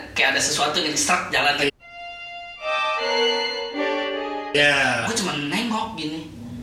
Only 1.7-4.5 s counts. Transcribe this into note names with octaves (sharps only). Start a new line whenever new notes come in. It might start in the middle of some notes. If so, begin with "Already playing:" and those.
F5
D#5 G5 A5 D6 E6
B3 A#4 C#5 A5 F#6 C7
D4 G4 A4 C#5 D5
G#4 D#5